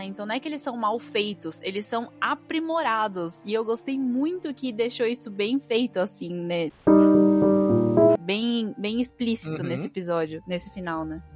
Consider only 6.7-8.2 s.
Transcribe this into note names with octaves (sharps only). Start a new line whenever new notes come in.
G3 D#4
G3
G3
A#2
G#3 E4